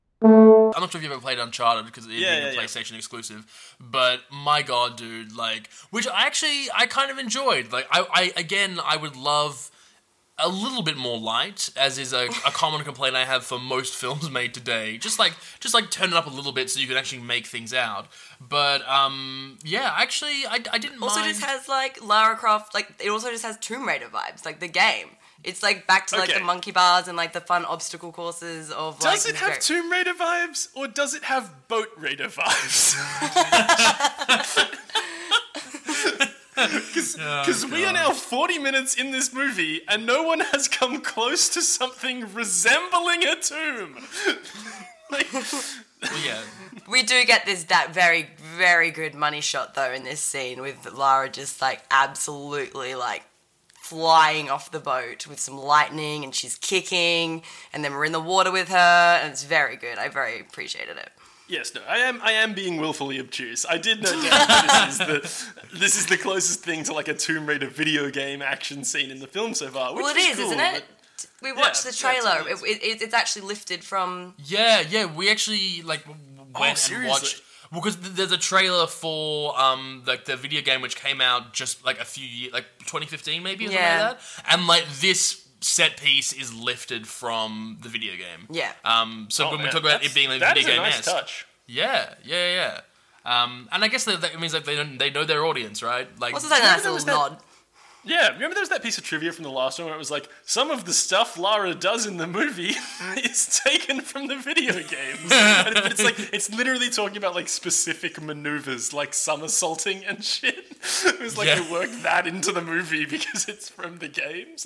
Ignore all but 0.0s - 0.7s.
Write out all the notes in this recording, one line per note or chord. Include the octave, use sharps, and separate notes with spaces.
A3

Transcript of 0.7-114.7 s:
I'm not sure if you've ever played Uncharted because it's Yeah, yeah, a yeah. PlayStation exclusive. But my god, dude, like which I actually I kind of enjoyed. Like I, I again I would love a little bit more light, as is a, a common complaint I have for most films made today. Just like just like turn it up a little bit so you can actually make things out. But um yeah, actually I, I didn't Also, mind. just has like Lara Croft. Like it also just has Tomb Raider vibes, like the game. It's like back to like Okay. the monkey bars and like the fun obstacle courses of. like, Does it have very- Tomb Raider vibes, or does it have Boat Raider vibes? Because oh, we are now 40 minutes in this movie, and no one has come close to something resembling a tomb. like, Well, yeah. We do get this that very very good money shot though in this scene with Lara just like absolutely like flying off the boat with some lightning and she's kicking and then we're in the water with her and it's very good. I very appreciated it. yes, no, I am. I am being willfully obtuse. I did note down that this is the this is the closest thing to like a Tomb Raider video game action scene in the film so far. Which well, it is, cool, isn't it? We watched Yeah, the yeah, trailer. it's- it, it, it's actually lifted from. Yeah, yeah, we actually like w- w- went and oh, watched well because there's a trailer for um like the video game which came out just like a few years like 2015 maybe or something Yeah. like that, and like this set piece is lifted from the video game. Yeah. Um. So Oh, when we talk about that's- it being like that video is a game nice touch. yeah, yeah, yeah. Um, and I guess that, that means like they don't they know their audience, right? Like What's that Remember nice there little was that- nod? Yeah, remember there was that piece of trivia from the last one where it was like some of the stuff Lara does in the movie is taken from the video games. and it's like it's literally talking about like specific maneuvers, like somersaulting and shit. It was like Yeah. they worked that into the movie because it's from the games.